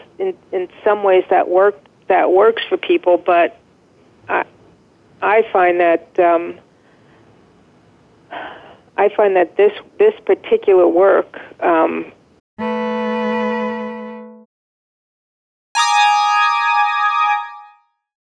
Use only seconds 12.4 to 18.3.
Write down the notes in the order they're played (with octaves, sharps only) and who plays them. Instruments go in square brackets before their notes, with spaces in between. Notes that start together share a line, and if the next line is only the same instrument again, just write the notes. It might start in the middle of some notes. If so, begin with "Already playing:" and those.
[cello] A3 B4
[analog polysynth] G#5 A#5 D6 D#6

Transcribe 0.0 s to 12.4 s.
in in some ways that work that works for people, but I I find that um, I find that this this particular work um,